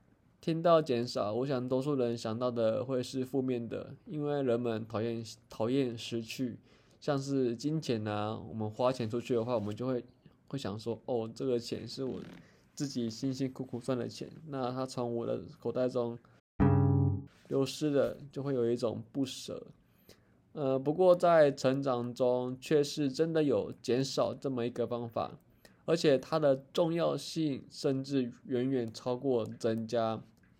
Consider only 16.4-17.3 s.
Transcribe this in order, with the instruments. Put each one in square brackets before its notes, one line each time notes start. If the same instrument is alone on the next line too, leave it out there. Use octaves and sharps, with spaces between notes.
[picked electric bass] G2 C#3